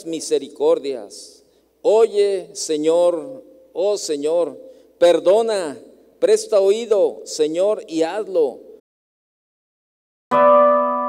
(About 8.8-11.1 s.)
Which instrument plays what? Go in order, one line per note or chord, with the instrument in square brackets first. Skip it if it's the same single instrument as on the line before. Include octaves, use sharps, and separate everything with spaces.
[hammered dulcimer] B3 D5 E5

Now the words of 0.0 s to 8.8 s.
misericordias. Oye, Señor, oh Señor, perdona, presta oído, Señor, y hazlo.